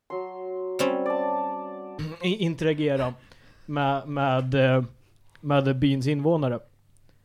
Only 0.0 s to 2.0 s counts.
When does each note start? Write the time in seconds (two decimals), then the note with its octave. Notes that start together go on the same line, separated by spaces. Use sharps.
0.10 F#3 C6
0.79 G3 C4 C#4
1.06 D5 A5